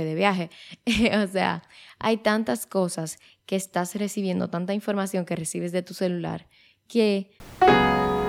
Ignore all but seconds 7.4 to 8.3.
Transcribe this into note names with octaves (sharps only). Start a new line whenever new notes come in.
F#4
C#2 C#3 F#3 B3 G#4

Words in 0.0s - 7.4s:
de viaje. o sea, hay tantas cosas que estás recibiendo, tanta información que recibes de tu celular que